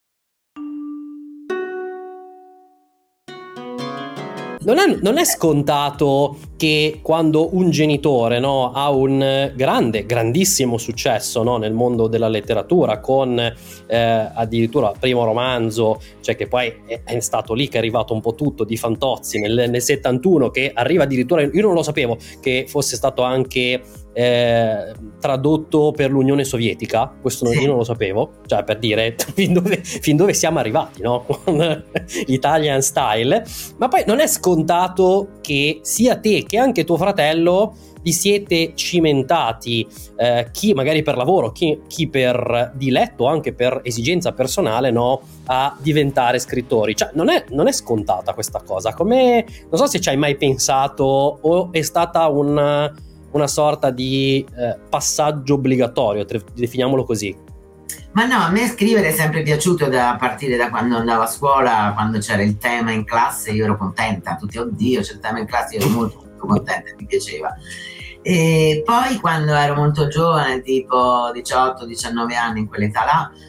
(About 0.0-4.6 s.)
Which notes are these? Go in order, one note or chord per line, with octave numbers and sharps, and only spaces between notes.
D4
F#4
F#4 F#5
B3
C#3 C#5 C6 D6
D4
F#3 G#3 C5 E5
B3 C5 G#5